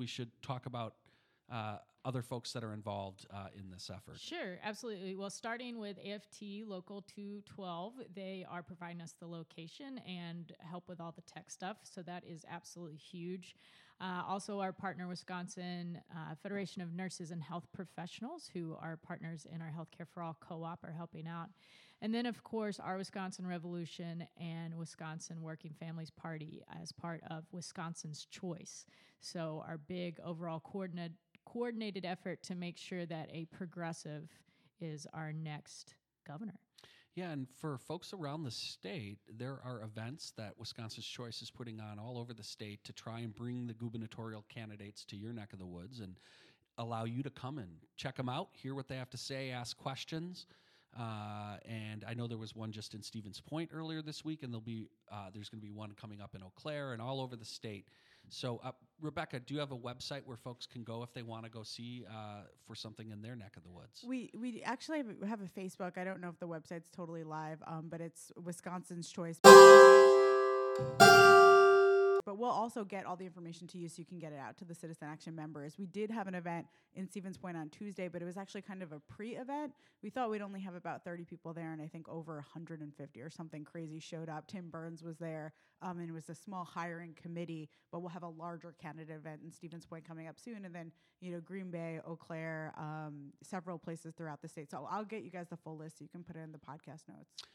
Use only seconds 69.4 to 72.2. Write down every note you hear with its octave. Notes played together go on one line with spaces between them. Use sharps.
G4 C5 E5 G5 G#5 B5
G4 F5